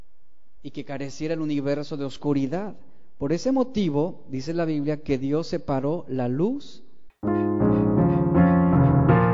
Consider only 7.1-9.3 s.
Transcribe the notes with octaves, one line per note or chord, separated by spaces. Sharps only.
G#2 G#3 F4
A#1 G#2 G#3 C#4
D#2 C#3 F3
F2 F3 C#4 F4
F1 D#2 C#3
A#2 F3 A#3 F4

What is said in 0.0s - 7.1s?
y que careciera el universo de oscuridad. Por ese motivo, dice la Biblia, que Dios separó la luz